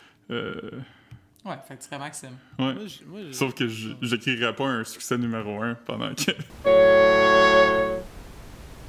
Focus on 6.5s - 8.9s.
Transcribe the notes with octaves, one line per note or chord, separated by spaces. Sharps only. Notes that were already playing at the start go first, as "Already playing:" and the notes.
A2 F#3 C#5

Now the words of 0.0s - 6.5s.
Euh, Ouais, fait que tu serais Maxime. ouais. Moi, je- moi, je- Sauf que je- j'écrirais pas un succès numéro un pendant que,